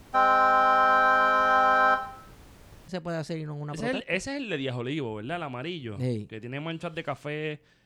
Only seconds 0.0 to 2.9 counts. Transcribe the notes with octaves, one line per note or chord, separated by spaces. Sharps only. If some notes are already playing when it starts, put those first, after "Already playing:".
G#3 C4 G5